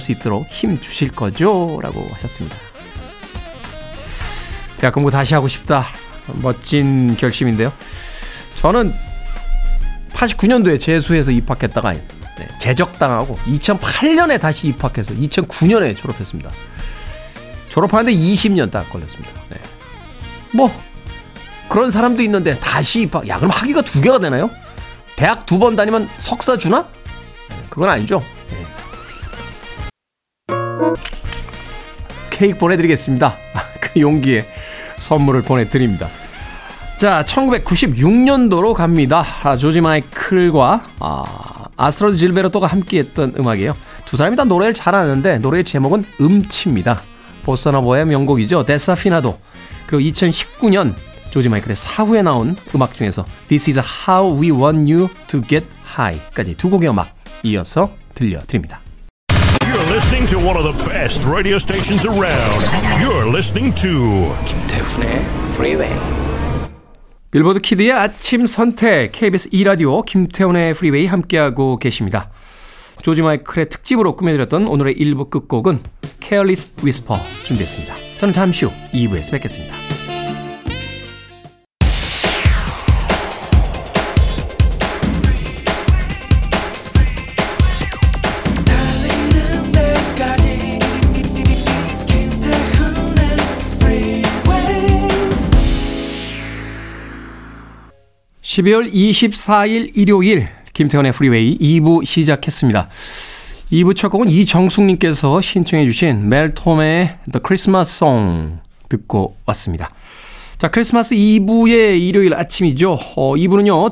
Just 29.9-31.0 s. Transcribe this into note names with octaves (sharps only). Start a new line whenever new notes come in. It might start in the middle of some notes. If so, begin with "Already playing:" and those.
A#2 C#5
D#4 E4 B4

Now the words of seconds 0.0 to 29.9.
수 있도록 힘 주실 거죠? 라고 하셨습니다. 대학 공부 다시 하고 싶다. 멋진 결심인데요. 저는 89년도에 재수해서 입학했다가 네, 재적당하고 2008년에 다시 입학해서 2009년에 졸업했습니다. 졸업하는데 20년 딱 걸렸습니다. 네. 뭐 그런 사람도 있는데 다시 입학. 야 그럼 학위가 두 개가 되나요? 대학 두번 다니면 석사 주나? 네, 그건 아니죠. 네.